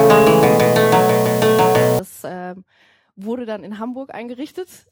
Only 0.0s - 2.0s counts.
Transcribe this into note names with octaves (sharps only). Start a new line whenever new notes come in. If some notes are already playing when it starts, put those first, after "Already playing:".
Already playing: C#3 E3 A3
G#3
E3
B2
B2
A3
F#3
B2
B2
A3
F#3
B2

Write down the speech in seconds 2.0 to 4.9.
das ähm, wurde dann in Hamburg eingerichtet.